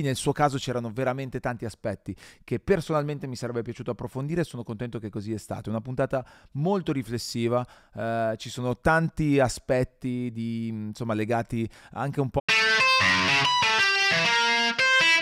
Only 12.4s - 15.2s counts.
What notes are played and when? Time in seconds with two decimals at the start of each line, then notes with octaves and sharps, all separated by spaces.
12.49 A3
12.81 C5
13.01 F#2
13.28 C#3
13.46 B5
13.63 A3
13.78 G4
14.11 E3
14.25 A#3
14.80 C5
15.01 E4